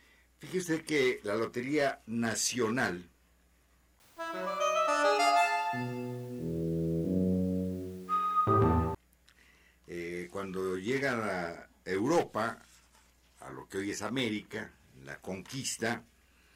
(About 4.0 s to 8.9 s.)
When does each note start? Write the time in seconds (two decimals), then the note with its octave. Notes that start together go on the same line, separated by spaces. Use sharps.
4.19 E4
4.33 F#3
4.47 D5
4.60 D#5
4.75 E5
4.88 D4
5.04 G#4
5.19 F5
5.36 A5
5.74 B2
6.39 E2
7.04 F#2
8.09 D#6
8.47 A2 G4
8.62 E2 A5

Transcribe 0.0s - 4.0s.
Fíjese que la Lotería Nacional